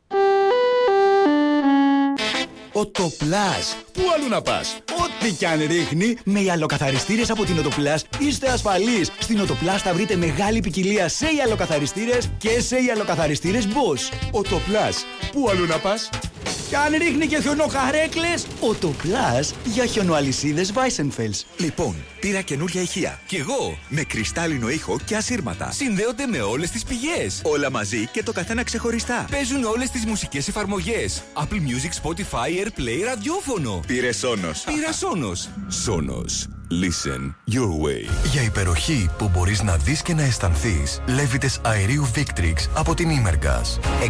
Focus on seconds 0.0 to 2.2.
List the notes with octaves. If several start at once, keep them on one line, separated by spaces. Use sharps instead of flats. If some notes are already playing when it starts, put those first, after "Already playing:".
G4
B4
G4
D4
C#4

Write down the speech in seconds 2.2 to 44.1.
Οτοπλάς. Πού αλλού να πας; Ό,τι κι αν ρίχνει, με υαλοκαθαριστήρες από την Οτοπλάς είστε ασφαλείς. Στην Οτοπλάς θα βρείτε μεγάλη ποικιλία σε υαλοκαθαριστήρες και σε υαλοκαθαριστήρες Bosch. Οτοπλάς. Πού αλλού να πας; Κι αν ρίχνει και χιονοκαρέκλες, Οτοπλάς για χιονοαλυσίδες Weissenfels. Λοιπόν, πήρα καινούρια ηχεία. Κι εγώ, με κρυστάλλινο ήχο και ασύρματα. Συνδέονται με όλες τις πηγές. Όλα μαζί και το καθένα ξεχωριστά. Παίζουν όλες τις μουσικές εφαρμογές. Apple Music, Spotify, Airplay, ραδιόφωνο. Πήρε Sonos. Πήρα Sonos. Sonos. Listen your way. Για υπεροχή που μπορείς να δεις και να αισθανθείς, λέβητες αερίου Victrix από την Imergas.